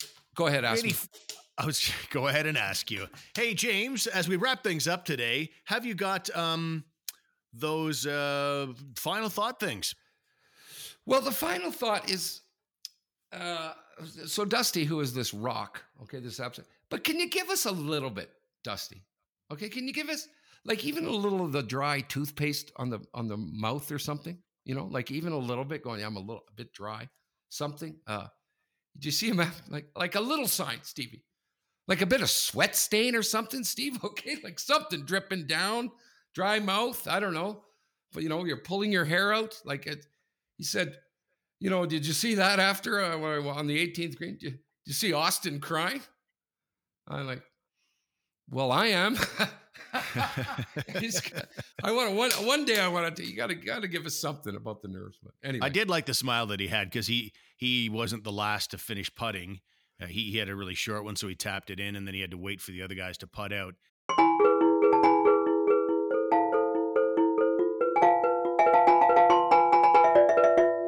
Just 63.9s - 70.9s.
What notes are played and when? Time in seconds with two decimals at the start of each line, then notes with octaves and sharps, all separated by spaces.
64.09 C6
64.18 E4 G#5 B5
64.40 G#4 B4
64.61 E4
64.82 G#4 B4
64.93 A5
65.03 E4 G#5 B5
65.25 G#4 B4
65.47 E4
65.67 G#4 B4
65.89 E4
66.11 A4 C5
66.32 E4 F5 A5
66.52 A4 C5
66.75 E4
66.96 A4 C5
67.17 E4
67.38 A4 C5
67.59 F4
67.81 B4
67.96 G#5
68.02 F4 F5 A5
68.24 B4
68.45 F4
68.59 E5 G#5
68.66 B4
68.74 F5 A5
68.87 F4 G#5 B5
69.01 F5 A5
69.09 B4
69.16 F5 A5
69.30 F4 A5 C6
69.51 B4 G#5 B5
69.72 F4 G#5 B5
69.83 G#5 B5
69.94 B4 G#5 B5
70.04 E5
70.15 F4 D5
70.29 E5
70.37 B4
70.44 E5
70.57 F4 E5